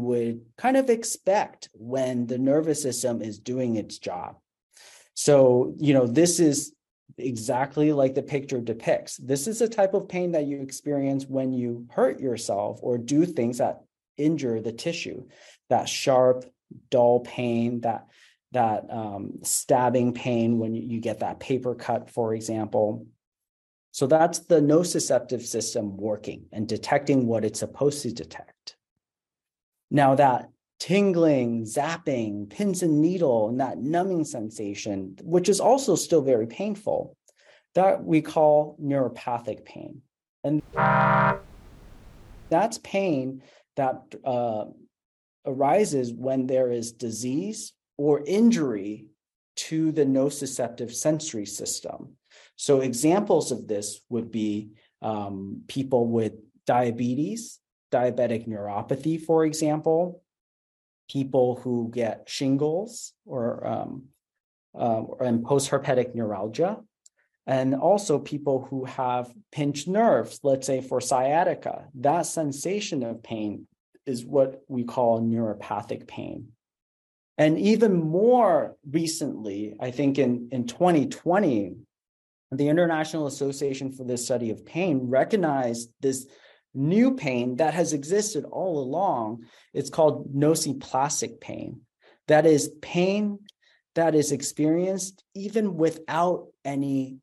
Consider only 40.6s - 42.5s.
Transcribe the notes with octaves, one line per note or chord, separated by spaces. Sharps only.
C3 D#3 G3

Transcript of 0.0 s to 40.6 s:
would kind of expect when the nervous system is doing its job. So, you know, this is exactly like the picture depicts. This is a type of pain that you experience when you hurt yourself or do things that injure the tissue. That sharp, dull pain, that that um, stabbing pain when you, get that paper cut, for example. So that's the nociceptive system working and detecting what it's supposed to detect. Now that tingling, zapping, pins and needle, and that numbing sensation, which is also still very painful, that we call neuropathic pain. And